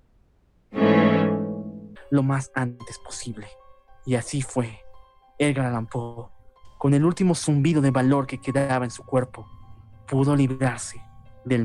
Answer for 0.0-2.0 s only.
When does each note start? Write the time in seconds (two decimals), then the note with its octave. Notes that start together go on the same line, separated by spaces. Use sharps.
0.75 G#2 E3 A3 C#4